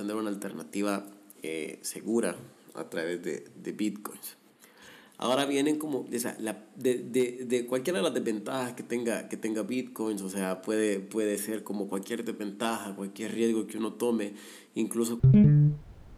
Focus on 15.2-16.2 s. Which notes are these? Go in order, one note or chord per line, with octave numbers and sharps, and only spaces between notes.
C3
G#3
D3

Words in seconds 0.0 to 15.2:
tener una alternativa eh, segura a través de, de, bitcoins. Ahora vienen como, la, de, de, de, cualquiera de las desventajas que tenga, que tenga bitcoins, o sea, puede, puede ser como cualquier desventaja, cualquier riesgo que uno tome, incluso